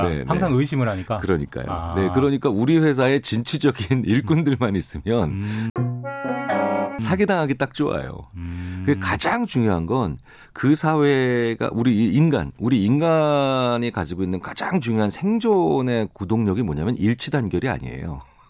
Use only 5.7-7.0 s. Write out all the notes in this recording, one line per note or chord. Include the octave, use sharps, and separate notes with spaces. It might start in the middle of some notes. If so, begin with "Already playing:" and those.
B2 F4
C#4
C3 B3
G#2 G3 D#5 F#5 G#6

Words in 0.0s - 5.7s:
네, 네, 항상 네. 의심을 하니까. 그러니까요. 아. 네, 그러니까 우리 회사에 진취적인 일꾼들만 있으면 음.